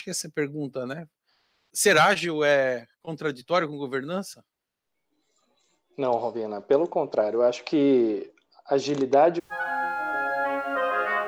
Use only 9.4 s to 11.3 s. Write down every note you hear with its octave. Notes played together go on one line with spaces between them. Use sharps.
F3 G#5
F#5
C4 F5 G#5
F3
D#4
C#3
C#3
C#4
C#4 F5
G#3 C5 D#5
G#3 F4 G#4
G#3 F#4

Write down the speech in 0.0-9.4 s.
que essa é a pergunta, né? Ser ágil é contraditório com governança? Não, Rovina, pelo contrário, eu acho que agilidade